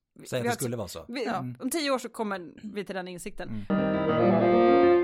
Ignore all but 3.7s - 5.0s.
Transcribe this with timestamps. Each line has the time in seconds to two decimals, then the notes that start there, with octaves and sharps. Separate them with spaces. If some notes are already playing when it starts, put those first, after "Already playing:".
Already playing: D#3 G3
3.78 C4
3.93 E4
4.07 A#2 D#3
4.19 F3 G3
4.31 E3
4.38 F3 C4
4.52 A#3
4.67 C#4
4.83 F4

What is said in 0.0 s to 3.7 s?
Säg att det skulle vara så. vi, om tio år så kommer vi till den insikten.